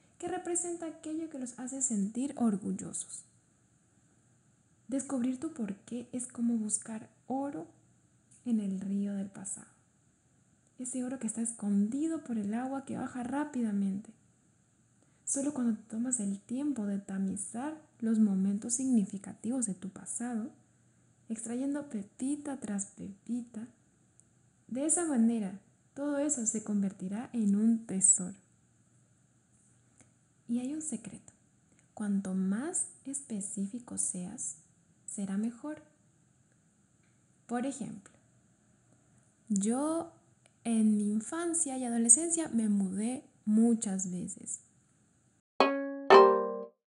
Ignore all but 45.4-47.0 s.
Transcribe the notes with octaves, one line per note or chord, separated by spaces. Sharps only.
C#4
G3 A#3 C5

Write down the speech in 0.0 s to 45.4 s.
que representa aquello que los hace sentir orgullosos. Descubrir tu porqué es como buscar oro en el río del pasado. Ese oro que está escondido por el agua que baja rápidamente. Solo cuando te tomas el tiempo de tamizar los momentos significativos de tu pasado, extrayendo pepita tras pepita, de esa manera todo eso se convertirá en un tesoro. Y hay un secreto. Cuanto más específico seas, será mejor. Por ejemplo, yo en mi infancia y adolescencia me mudé muchas veces.